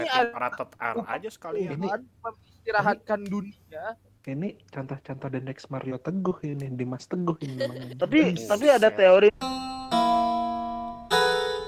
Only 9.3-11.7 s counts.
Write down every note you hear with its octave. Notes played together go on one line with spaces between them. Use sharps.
C4
A#3 E4
G#4 A4 B4 F#5 G#5 A#5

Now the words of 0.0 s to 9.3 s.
ada- rated R aja sekalian. Ini- Tuhan mengistirahatkan dunia. Ini contoh-contoh the next Mario Teguh ini Dimas Teguh ini namanya. Tapi tapi ada teori